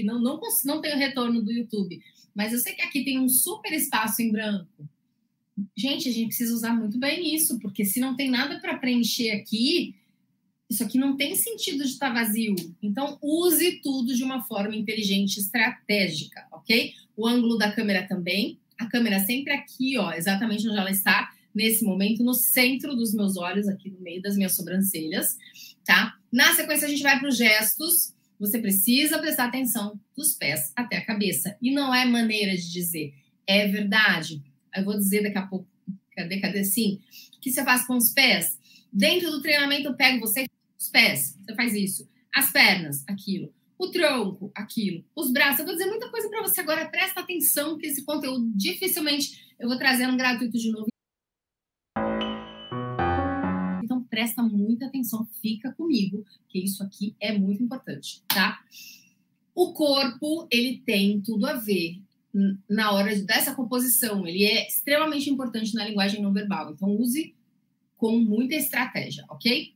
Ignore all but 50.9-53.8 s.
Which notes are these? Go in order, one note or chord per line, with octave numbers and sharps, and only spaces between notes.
A1
F#7
B2
F2
C#4
F#2